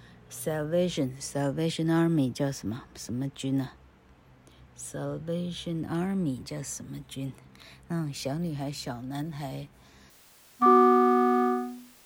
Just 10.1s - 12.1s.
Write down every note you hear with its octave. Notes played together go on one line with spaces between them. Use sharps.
B3 F#4 D6